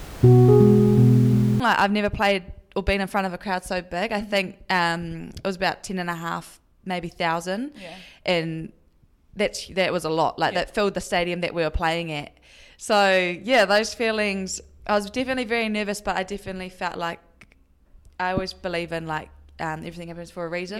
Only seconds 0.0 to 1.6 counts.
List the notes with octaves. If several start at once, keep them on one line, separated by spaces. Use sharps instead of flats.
B2 F#4
G#4
G#3
B2
G#3